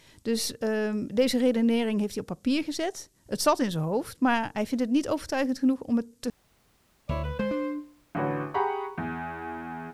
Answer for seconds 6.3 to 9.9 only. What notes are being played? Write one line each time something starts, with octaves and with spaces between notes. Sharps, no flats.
D2 E4 C#5 D5
B4
G#3 C5
D4
A1 D3 F#4 B4 C#5
G4 G#4 F#5 A#5 B5 C#6
E2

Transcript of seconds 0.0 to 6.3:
Dus um, deze redenering heeft hij op papier gezet. Het zat in zijn hoofd, maar hij vindt het niet overtuigend genoeg om het te